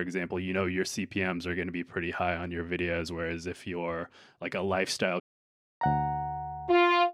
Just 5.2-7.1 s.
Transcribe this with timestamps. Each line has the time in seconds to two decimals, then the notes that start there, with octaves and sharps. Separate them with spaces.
5.81 D2 F#5 A#5
6.70 F4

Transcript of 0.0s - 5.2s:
example, you know your CPMS are going to be pretty high on your videos. Whereas if you're like a lifestyle